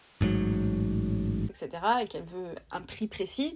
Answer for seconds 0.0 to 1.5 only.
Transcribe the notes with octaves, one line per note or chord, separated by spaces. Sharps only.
A1 G#2 C3 F#3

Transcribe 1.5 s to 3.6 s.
etc. et qu'elle veut un prix précis.